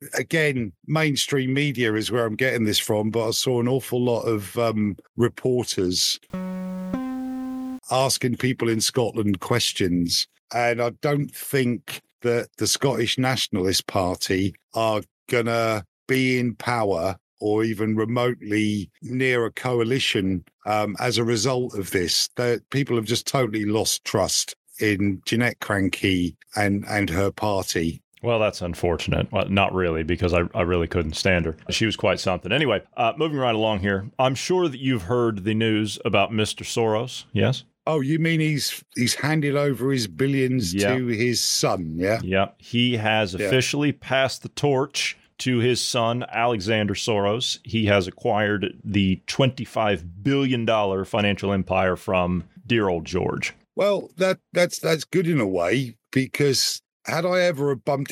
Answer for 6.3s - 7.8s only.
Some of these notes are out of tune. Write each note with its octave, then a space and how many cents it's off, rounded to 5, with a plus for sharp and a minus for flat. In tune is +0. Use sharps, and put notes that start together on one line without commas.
F#3 +0
C4 -20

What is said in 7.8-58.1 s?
asking people in Scotland questions. And I don't think that the Scottish Nationalist Party are going to be in power or even remotely near a coalition um, as a result of this. That people have just totally lost trust in Janette Krankie and and her party. Well, that's unfortunate. Well, not really, because I, I really couldn't stand her. She was quite something. Anyway, uh, moving right along here, I'm sure that you've heard the news about Mr. Soros. Yes. Oh, you mean he's he's handed over his billions Yeah. to his son? Yeah. Yep. He has officially passed the torch to his son, Alexander Soros. He has acquired the $25 billion financial empire from dear old George. Well, that that's that's good in a way because had I ever bumped